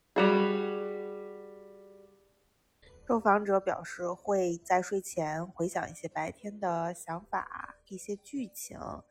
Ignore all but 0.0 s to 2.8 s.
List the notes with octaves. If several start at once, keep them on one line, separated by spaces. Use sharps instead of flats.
G3 F#4 G#4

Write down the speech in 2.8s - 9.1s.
受访者表示会在睡前回想一些白天的想法、一些剧情，